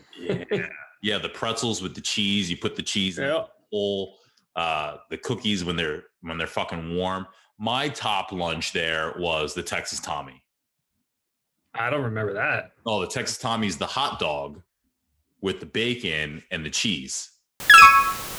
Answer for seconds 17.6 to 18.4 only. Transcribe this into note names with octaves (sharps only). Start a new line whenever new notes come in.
C#6 E6 G#6 D#7